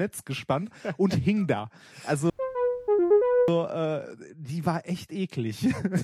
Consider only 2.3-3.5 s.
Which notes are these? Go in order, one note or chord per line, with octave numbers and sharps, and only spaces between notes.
C5
B4
G#4
F4
G#4
B4